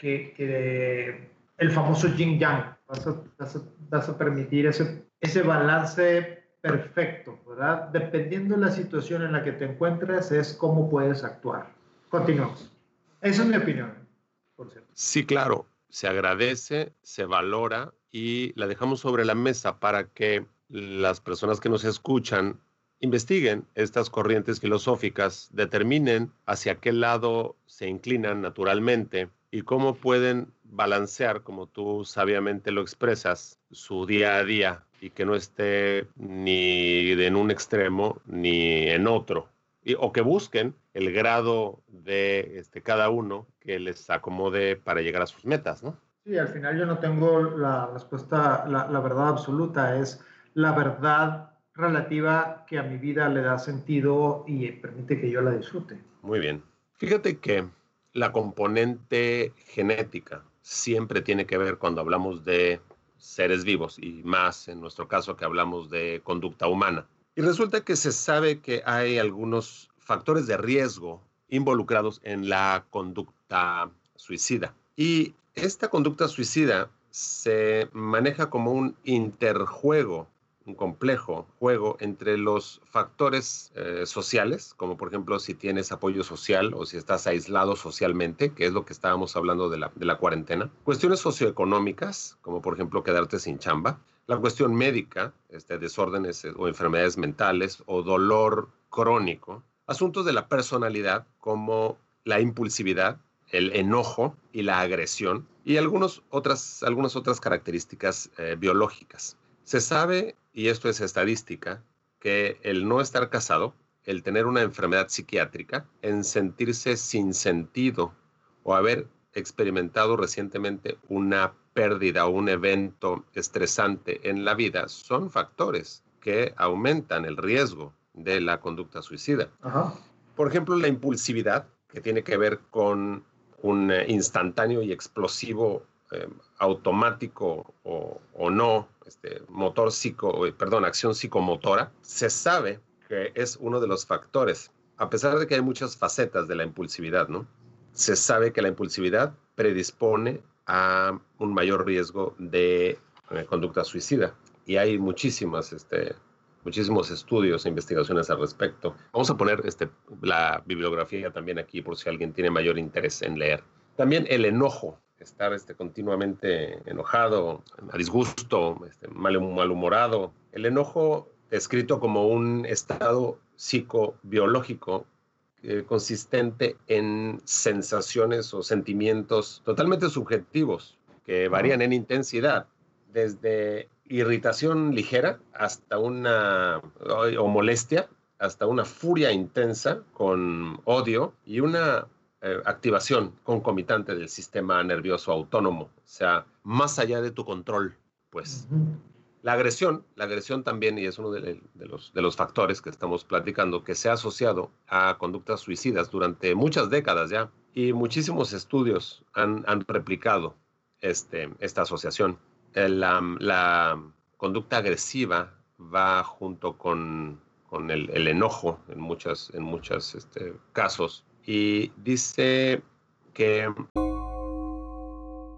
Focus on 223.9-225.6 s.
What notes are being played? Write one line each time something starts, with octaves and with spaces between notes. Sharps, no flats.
G#1 D#4 C5 F#5 C6 C#6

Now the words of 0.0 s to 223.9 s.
que, el famoso yin yang, vas a, vas a, permitir ese, ese balance perfecto, ¿verdad? Dependiendo de la situación en la que te encuentres, es cómo puedes actuar. Continuamos. Esa es mi opinión, por cierto. Sí, claro. Se agradece, se valora y la dejamos sobre la mesa para que las personas que nos escuchan investiguen estas corrientes filosóficas, determinen hacia qué lado se inclinan naturalmente y cómo pueden balancear, como tú sabiamente lo expresas, su día a día y que no esté ni en un extremo ni en otro. Y, o que busquen el grado de este, cada uno que les acomode para llegar a sus metas, ¿no? Sí, al final yo no tengo la respuesta, la, la verdad absoluta, es la verdad relativa que a mi vida le da sentido y permite que yo la disfrute. Muy bien. Fíjate que la componente genética siempre tiene que ver cuando hablamos de seres vivos y más en nuestro caso que hablamos de conducta humana. Y resulta que se sabe que hay algunos factores de riesgo involucrados en la conducta suicida. Y esta conducta suicida se maneja como un interjuego un complejo juego entre los factores eh, sociales, como por ejemplo si tienes apoyo social o si estás aislado socialmente, que es lo que estábamos hablando de la, de la cuarentena, cuestiones socioeconómicas, como por ejemplo quedarte sin chamba, la cuestión médica, este, desórdenes eh, o enfermedades mentales o dolor crónico, asuntos de la personalidad como la impulsividad, el enojo y la agresión y otras, algunas otras características eh, biológicas. Se sabe, y esto es estadística, que el no estar casado, el tener una enfermedad psiquiátrica, en sentirse sin sentido o haber experimentado recientemente una pérdida o un evento estresante en la vida son factores que aumentan el riesgo de la conducta suicida. Por ejemplo, la impulsividad, que tiene que ver con un eh, instantáneo y explosivo eh, automático o, no, este, motor psico, eh, perdón, acción psicomotora, se sabe que es uno de los factores, a pesar de que hay muchas facetas de la impulsividad, ¿no? Se sabe que la impulsividad predispone a un mayor riesgo de conducta suicida y hay muchísimas este, muchísimos estudios e investigaciones al respecto. Vamos a poner este, la bibliografía también aquí por si alguien tiene mayor interés en leer. También el enojo, estar este, continuamente enojado, a disgusto, este, mal, malhumorado. El enojo descrito como un estado psicobiológico eh, consistente en sensaciones o sentimientos totalmente subjetivos que varían en intensidad, desde irritación ligera hasta una, o molestia, hasta una furia intensa con odio y una eh, activación concomitante del sistema nervioso autónomo, o sea, más allá de tu control, pues. La agresión, la agresión también, y es uno de, los, de los factores que estamos platicando, que se ha asociado a conductas suicidas durante muchas décadas ya, y muchísimos estudios han, han replicado este, esta asociación la, conducta agresiva va junto con, el, enojo en muchos en muchos, este, casos. Y dice que